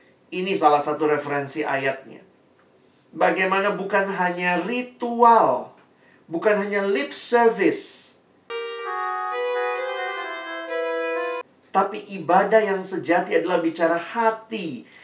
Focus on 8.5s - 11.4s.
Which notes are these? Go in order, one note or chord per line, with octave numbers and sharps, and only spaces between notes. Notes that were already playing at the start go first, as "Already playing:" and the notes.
Already playing: G4 A#4
F#4 G#4
B4
F#4 G#4
G#4 C5
G4
F#4
G4
F4
E4
E4
E4 B4
F4